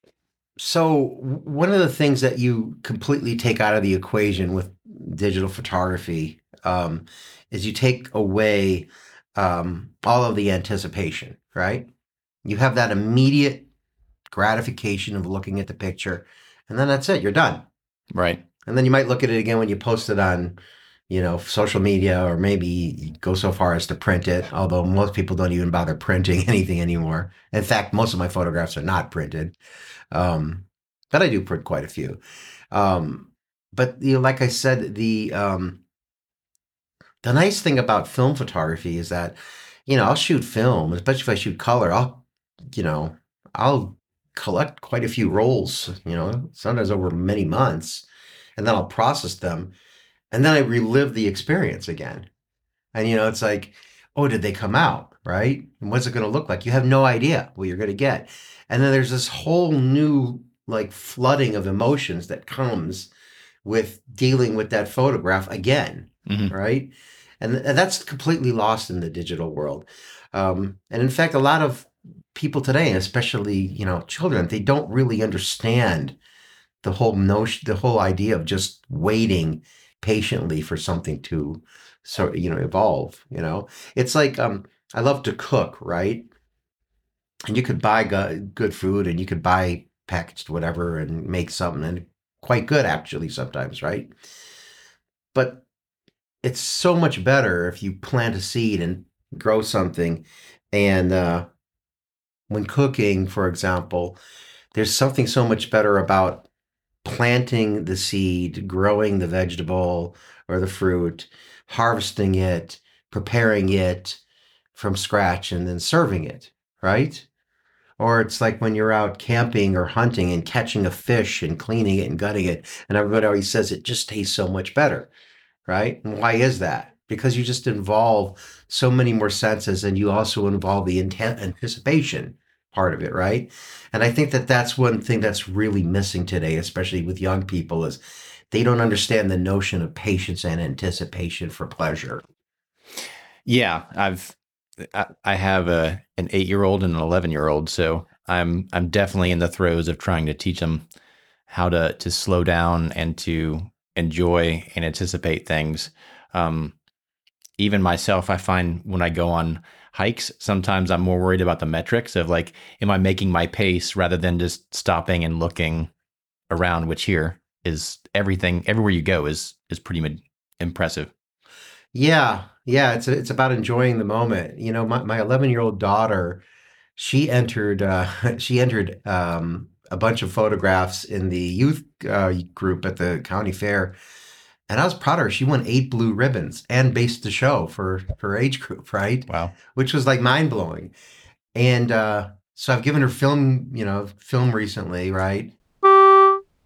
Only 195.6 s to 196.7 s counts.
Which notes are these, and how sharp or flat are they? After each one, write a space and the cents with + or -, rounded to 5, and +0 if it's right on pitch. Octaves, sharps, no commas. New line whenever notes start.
G4 -15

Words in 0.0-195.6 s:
so one of the things that you completely take out of the equation with digital photography um, is you take away um, all of the anticipation, right? You have that immediate gratification of looking at the picture, and then that's it. You're done. Right. And then you might look at it again when you post it on, you know, social media, or maybe go so far as to print it. Although most people don't even bother printing anything anymore. In fact, most of my photographs are not printed, um, but I do print quite a few. Um, but you know, like I said, the um, the nice thing about film photography is that you know I'll shoot film, especially if I shoot color. I'll you know, I'll collect quite a few rolls, you know, sometimes over many months, and then I'll process them. And then I relive the experience again. And, you know, it's like, oh, did they come out? Right. And what's it going to look like? You have no idea what you're going to get. And then there's this whole new, like, flooding of emotions that comes with dealing with that photograph again. Mm-hmm. Right. And, th- and that's completely lost in the digital world. Um, and in fact, a lot of people today, especially you know children, they don't really understand the whole notion, the whole idea of just waiting patiently for something to so you know evolve you know? It's like um i love to cook right? And you could buy go- good food and you could buy packaged whatever and make something and quite good actually sometimes right? But it's so much better if you plant a seed and grow something and uh when cooking for example there's something so much better about planting the seed growing the vegetable or the fruit harvesting it, preparing it from scratch, and then serving it, right? Or it's like when you're out camping or hunting and catching a fish and cleaning it and gutting it, and everybody always says it just tastes so much better, right? And why is that? Because you just involve so many more senses and you also involve the intent anticipation part of it, right? And I think that that's one thing that's really missing today, especially with young people, is they don't understand the notion of patience and anticipation for pleasure. Yeah, I've I have a an eight year old and an eleven year old, so I'm I'm definitely in the throes of trying to teach them how to to slow down and to enjoy and anticipate things. Um, even myself, I find when I go on hikes, sometimes I'm more worried about the metrics of like, am I making my pace rather than just stopping and looking around, which here is everything everywhere you go is is pretty impressive. Yeah, yeah, it's it's about enjoying the moment. You know, my my 11 year old daughter, she entered uh, she entered um, a bunch of photographs in the youth uh, group at the county fair, and I was proud of her. She won eight blue ribbons and based the show for her age group, right? Wow, which was like mind blowing. And uh, so I've given her film, you know, film recently, right?